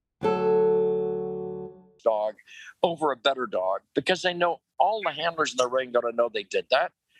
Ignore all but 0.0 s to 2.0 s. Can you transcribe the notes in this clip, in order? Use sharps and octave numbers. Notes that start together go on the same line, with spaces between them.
D2 F#3 A4